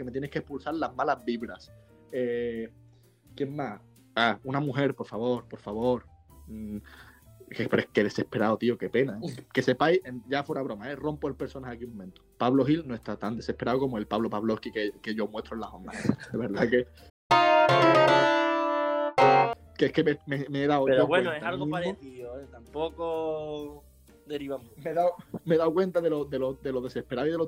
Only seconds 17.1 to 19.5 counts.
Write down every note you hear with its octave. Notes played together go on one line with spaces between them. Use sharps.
D#4 F4
C#3 F3 A3 F4
E4
D#4
D4 E4
C#3 F#3 A#3 C4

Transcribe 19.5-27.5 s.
que es que me, me- me he dado. Pero bueno, es algo mismo- parecido. ¿eh? Tampoco derivamos. Me he dado, me he dado cuenta de lo, de, lo, de lo desesperado y de lo